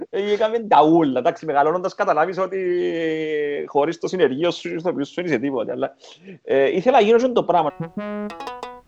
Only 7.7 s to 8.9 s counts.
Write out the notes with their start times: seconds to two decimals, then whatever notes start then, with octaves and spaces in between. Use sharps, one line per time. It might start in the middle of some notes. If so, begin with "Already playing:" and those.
Already playing: F#3
7.80 E3
7.97 G#3
8.30 E3
8.40 C#4
8.47 B3
8.63 B3